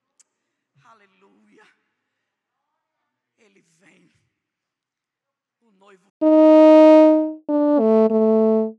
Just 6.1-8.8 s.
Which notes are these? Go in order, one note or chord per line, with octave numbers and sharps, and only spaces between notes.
D#4
D4
A3
A3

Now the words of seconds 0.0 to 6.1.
Aleluia. Ele vem. O noivo